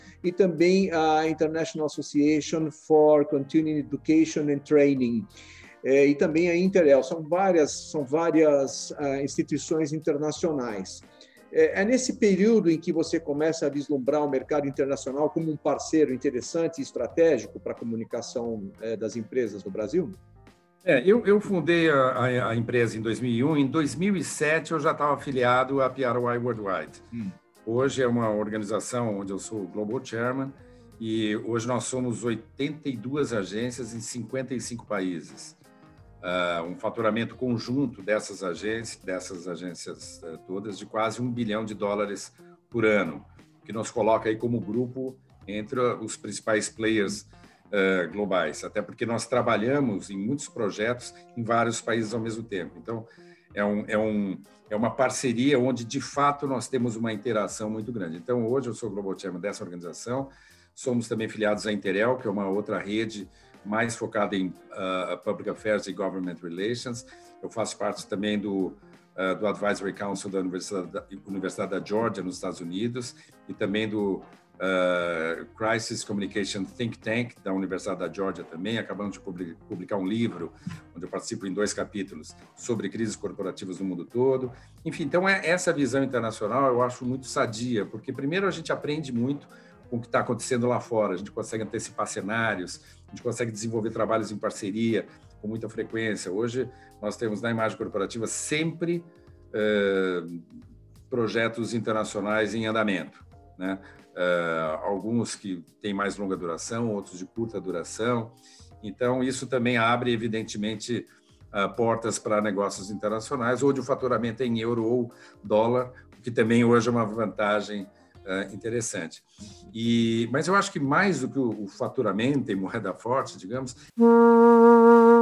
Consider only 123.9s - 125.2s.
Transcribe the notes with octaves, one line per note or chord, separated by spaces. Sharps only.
A#3